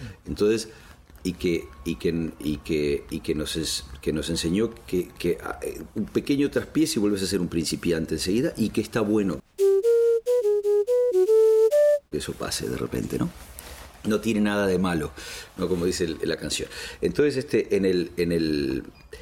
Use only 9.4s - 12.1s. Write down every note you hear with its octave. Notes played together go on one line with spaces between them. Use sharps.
G4
A#4
B4
G#4
G#4
B4
F#4
A4
D5